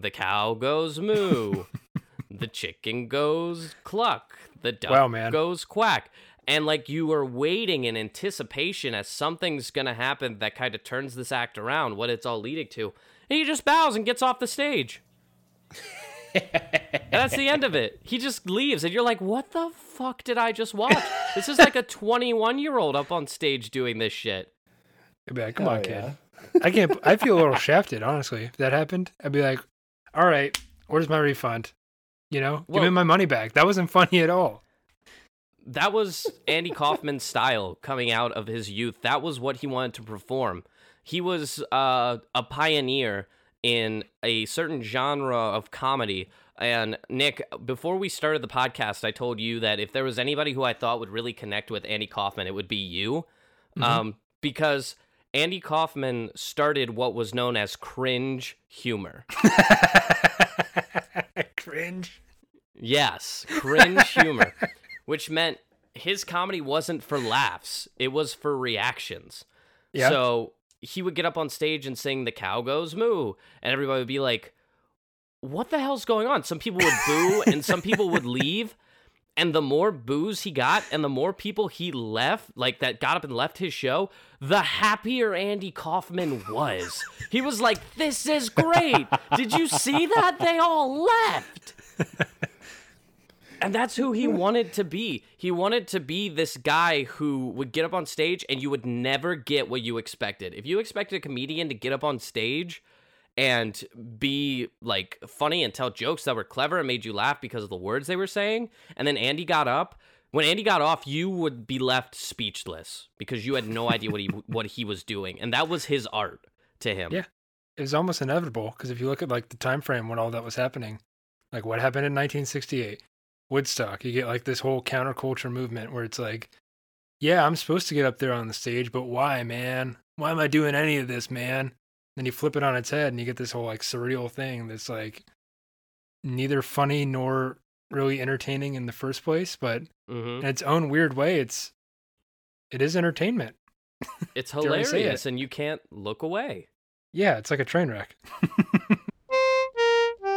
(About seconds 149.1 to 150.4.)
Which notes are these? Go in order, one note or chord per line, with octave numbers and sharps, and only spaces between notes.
C5
A#4
G4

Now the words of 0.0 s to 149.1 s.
The cow goes moo. the chicken goes cluck. The duck Wow, man. goes quack. And like you are waiting in anticipation as something's gonna happen that kind of turns this act around, what it's all leading to. And he just bows and gets off the stage. and that's the end of it. He just leaves, and you're like, what the fuck did I just watch? this is like a 21 year old up on stage doing this shit. I'd be like, come Hell on, oh, yeah. kid. I can't. I feel a little shafted, honestly. If that happened, I'd be like, all right, where's my refund? You know, give me my money back. That wasn't funny at all. That was Andy Kaufman's style coming out of his youth. That was what he wanted to perform. He was uh, a pioneer in a certain genre of comedy. And Nick, before we started the podcast, I told you that if there was anybody who I thought would really connect with Andy Kaufman, it would be you. Um, because Andy Kaufman started what was known as cringe humor. Cringe. Yes, cringe humor, which meant his comedy wasn't for laughs, it was for reactions. Yeah. So he would get up on stage and sing The Cow Goes Moo, and everybody would be like, What the hell's going on? Some people would boo and some people would leave. And the more boos he got and the more people he left, like that got up and left his show, the happier Andy Kaufman was. He was like, This is great. Did you see that? They all left. And that's who he wanted to be. He wanted to be this guy who would get up on stage and you would never get what you expected. If you expected a comedian to get up on stage and be like funny and tell jokes that were clever and made you laugh because of the words they were saying, and then Andy got up, when Andy got off, you would be left speechless because you had no idea what he what he was doing, and that was his art to him. Yeah. It was almost inevitable because if you look at like the time frame when all that was happening, like what happened in 1968, Woodstock, you get like this whole counterculture movement where it's like, yeah, I'm supposed to get up there on the stage, but why, man? Why am I doing any of this, man? Then you flip it on its head and you get this whole like surreal thing that's like neither funny nor really entertaining in the first place, but hmm in its own weird way, it's it is entertainment. It's Dare I say hilarious, it? and you can't look away. Yeah, it's like a train wreck.